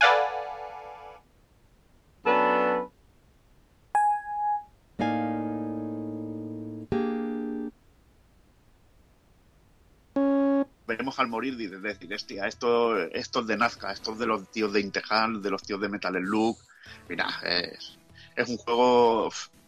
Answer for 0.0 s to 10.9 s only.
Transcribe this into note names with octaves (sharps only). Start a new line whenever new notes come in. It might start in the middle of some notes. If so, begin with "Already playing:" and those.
A4 B4 D5 F5 F#5 G#5
F#3 B3 C#4 D4 A4 B4
G#5
A2 A#3 D#4 D5 F5 G#5
A#3 D4 G4 G#4
C#4